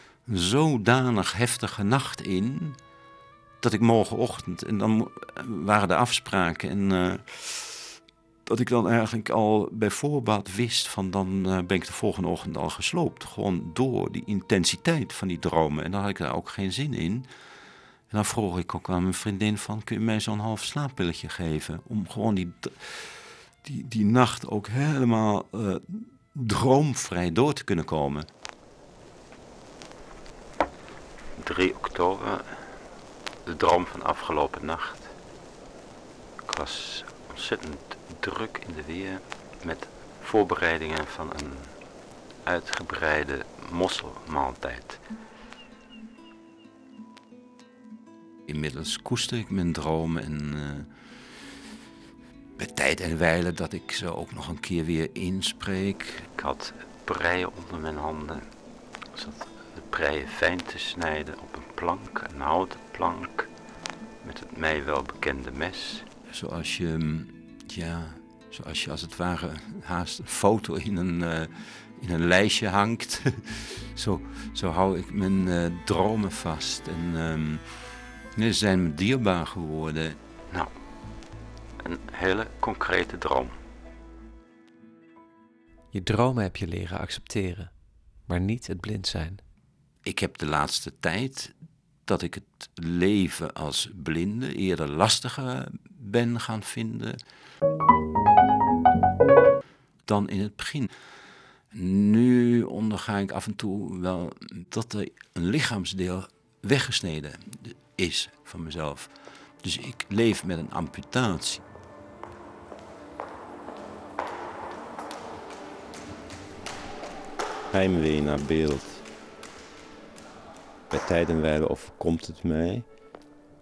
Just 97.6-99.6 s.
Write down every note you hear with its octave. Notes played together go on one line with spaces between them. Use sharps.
D#3 C#5
C#6
D#2 B5
G#2 A#5
G#5
G#1 F#5
G#5
A#5
E2 G#5
F#5
F#1
F#5
C#3 B4
C#5
B4
C#5